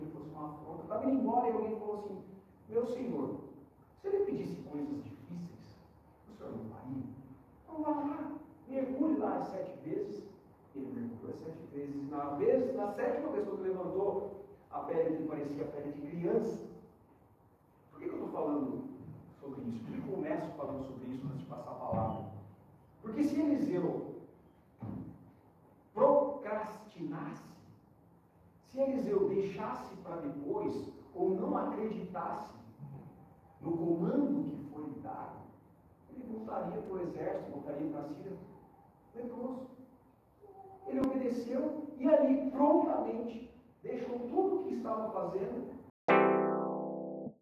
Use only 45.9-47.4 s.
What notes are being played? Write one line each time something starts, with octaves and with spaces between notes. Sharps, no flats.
E3 G3 C4 F#4 G4 A4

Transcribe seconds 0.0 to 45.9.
ele fosse uma afronta. Estava indo embora e alguém falou assim, meu senhor, se ele pedisse coisas difíceis, o senhor não faria? Então vá lá, mergulhe lá sete vezes. Ele mergulhou sete vezes. Na, vez, na sétima vez ele levantou, a pele dele parecia a pele de criança. Por que, que eu estou falando sobre isso? Por que eu começo falando sobre isso antes de passar a palavra? Porque se Eliseu procrastinasse, se Eliseu deixasse para depois, ou não acreditasse no comando que foi dado, ele voltaria para o exército, voltaria para a Síria leproso. Ele obedeceu e ali prontamente deixou tudo o que estava fazendo,